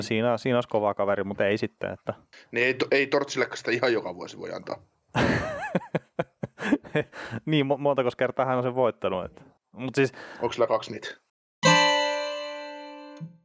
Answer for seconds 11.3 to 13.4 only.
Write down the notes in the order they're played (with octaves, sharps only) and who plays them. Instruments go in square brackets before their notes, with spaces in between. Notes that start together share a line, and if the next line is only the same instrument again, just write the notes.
[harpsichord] D4 C5 B5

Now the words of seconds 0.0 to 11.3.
siinä, siinä olisi kova kaveri, mutta ei sitten. Että. Niin ei, ei Tortsillekaan sitä ihan joka vuosi voi antaa. niin, mo- montako kertaa hän on sen voittanut. Että. Mutta siis Onko sillä kaksi niitä?